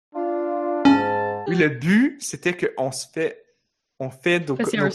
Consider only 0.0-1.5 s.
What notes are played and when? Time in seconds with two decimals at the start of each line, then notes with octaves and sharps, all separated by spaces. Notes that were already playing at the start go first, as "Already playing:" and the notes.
0.15 D4 F4
0.85 G#2 C#4 A5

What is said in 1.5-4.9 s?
Oui, le but, c'était qu'on se fait, on fait nos, sou.